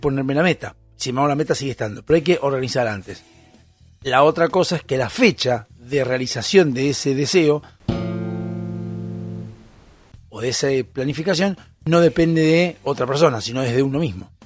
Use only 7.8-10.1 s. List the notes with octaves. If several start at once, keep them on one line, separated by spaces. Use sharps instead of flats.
A2 F3